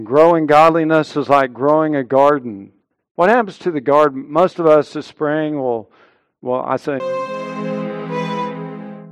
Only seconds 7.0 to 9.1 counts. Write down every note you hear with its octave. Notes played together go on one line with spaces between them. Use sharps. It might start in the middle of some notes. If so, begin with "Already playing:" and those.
Already playing: C#3 F#3 B3 C5
E3 G#3 C4
B4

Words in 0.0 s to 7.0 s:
growing godliness is like growing a garden. What happens to the garden? Most of us this spring will, well, I say